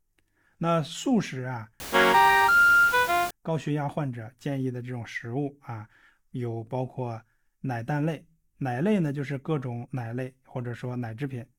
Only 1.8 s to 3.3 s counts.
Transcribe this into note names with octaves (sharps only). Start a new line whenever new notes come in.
F#3 A#3 C#4
G4 A#5
F6
B4
F4